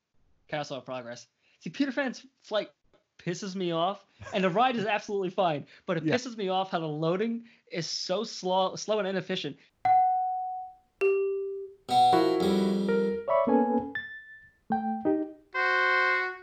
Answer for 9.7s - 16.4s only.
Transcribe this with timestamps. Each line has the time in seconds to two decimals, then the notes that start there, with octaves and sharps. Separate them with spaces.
9.85 F#5
11.01 G4
11.89 B2 B3
12.13 F3 E4 F#4 A#4
12.40 F2 G3
12.89 A#4
13.28 C#5 D5 E5 B5 C#6
13.47 A#3 B3 C#4 A4 B4 G#5
13.95 A6
14.70 A3 G5
15.05 D#4 G4
15.55 F#4 C5